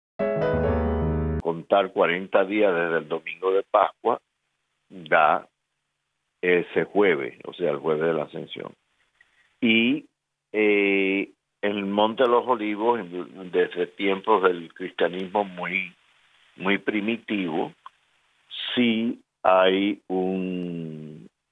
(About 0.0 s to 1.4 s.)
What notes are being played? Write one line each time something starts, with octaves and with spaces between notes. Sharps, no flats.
G#3 C#5 E5
D#3
B4 D#5
D#2
D#2 A4 C#5
G#3
D#3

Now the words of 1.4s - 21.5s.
contar 40 días desde el domingo de Pascua, da ese jueves, o sea, el jueves de la ascensión. Y eh, el Monte de los Olivos, desde tiempos del cristianismo muy, muy primitivo, sí hay un,